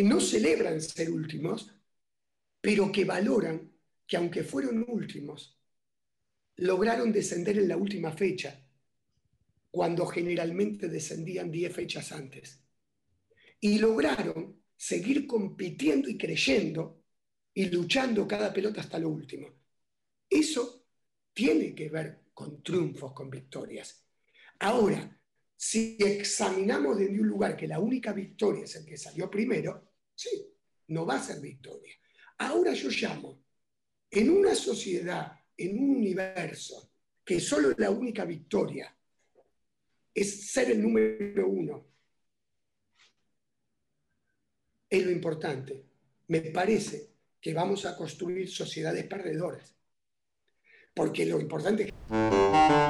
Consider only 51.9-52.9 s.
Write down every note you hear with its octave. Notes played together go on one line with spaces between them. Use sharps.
A2
G2
D#3
D3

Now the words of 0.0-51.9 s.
no celebran ser últimos, pero que valoran que aunque fueron últimos, lograron descender en la última fecha, cuando generalmente descendían 10 fechas antes. Y lograron seguir compitiendo y creyendo y luchando cada pelota hasta lo último. Eso tiene que ver con triunfos, con victorias. Ahora, si examinamos desde un lugar que la única victoria es el que salió primero, sí, no va a ser victoria. Ahora yo llamo, en una sociedad en un universo que solo la única victoria es ser el número uno, es lo importante. Me parece que vamos a construir sociedades perdedoras, porque lo importante es